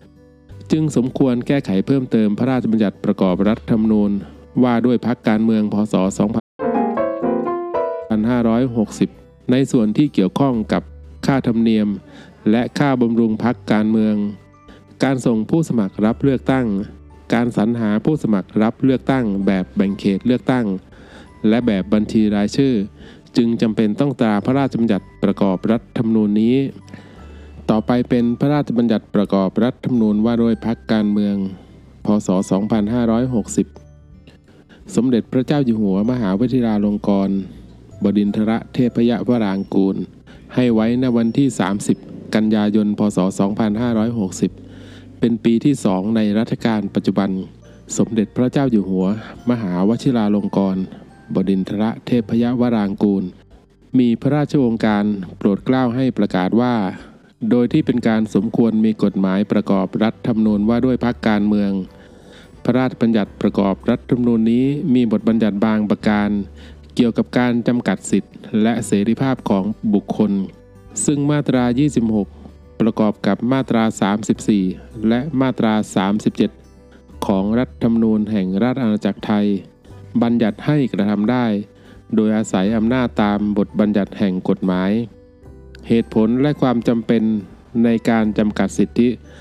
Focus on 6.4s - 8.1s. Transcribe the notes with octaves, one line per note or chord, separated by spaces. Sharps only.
A#3 B3 A4 C5
G#3 A#3 G4 G#5
E4 C5 C#5 E5
F3 A#3 C4 G4 B4
F4 C6
A#4 B4 D5 E5 B5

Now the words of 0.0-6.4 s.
จึงสมควรแก้ไขเพิ่มเติมพระราชบัญญัติประกอบรัฐธรรมนูญว่าด้วยพรรคการเมืองพศ